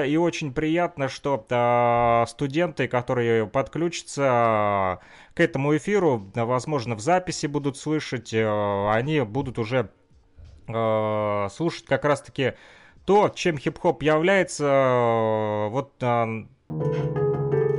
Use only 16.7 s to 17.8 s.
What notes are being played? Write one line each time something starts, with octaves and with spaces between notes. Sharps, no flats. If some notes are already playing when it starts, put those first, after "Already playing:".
Already playing: D#2
C#2 A4 B4
C#2
C#2 G#4
C#2 G#4
C#2 G4 A4
G#4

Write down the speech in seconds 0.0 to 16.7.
И очень приятно, что э, студенты, которые подключатся к этому эфиру, возможно, в записи будут слышать, э, они будут уже слушать как раз-таки то, чем хип-хоп является, э, вот а,